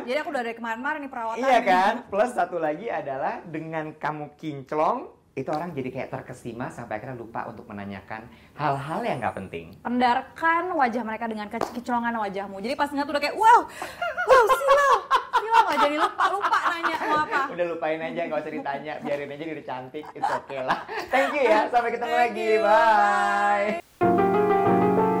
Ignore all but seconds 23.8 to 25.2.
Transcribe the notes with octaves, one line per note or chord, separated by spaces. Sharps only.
A2 F#3 A#3 C#4 F4
G4
G#4
G4
A2 F#3 A#3 C#4 G4
G#4
A4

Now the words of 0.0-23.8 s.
Jadi aku udah dari kemarin-kemarin nih perawatan. Iya nih. kan? Plus satu lagi adalah dengan kamu kinclong itu orang jadi kayak terkesima sampai akhirnya lupa untuk menanyakan hal-hal yang nggak penting. Pendarkan wajah mereka dengan ke- kecolongan wajahmu. Jadi pas ngeliat udah kayak wow, wow silau, silau nggak jadi lupa lupa nanya mau apa. Udah lupain aja, nggak usah ditanya, biarin aja udah cantik, itu oke lah. Thank you ya, sampai ketemu Thank lagi, you, bye.